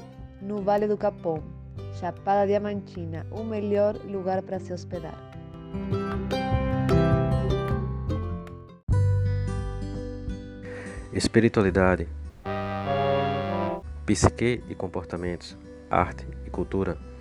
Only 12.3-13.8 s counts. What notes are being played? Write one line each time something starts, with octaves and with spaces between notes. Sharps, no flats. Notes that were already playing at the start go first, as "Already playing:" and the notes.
G2 G4 D#5
C#3 C#5 F5
F3 G3 E4